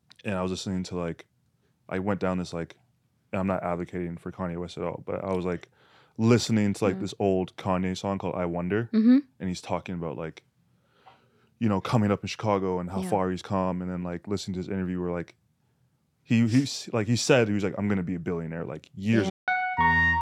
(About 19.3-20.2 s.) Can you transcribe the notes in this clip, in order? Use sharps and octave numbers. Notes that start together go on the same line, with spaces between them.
F#5
E2 A#5 C#6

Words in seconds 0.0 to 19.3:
and I was listening to like I went down this like and I'm not advocating for Kanye West at all, but I was like listening to like Mhm. this old Kanye song called I Wonder hmm and he's talking about like you know coming up in Chicago and how Yeah. far he's come and then like listening to his interview where like he he's like he said he was like I'm gonna be a billionaire like years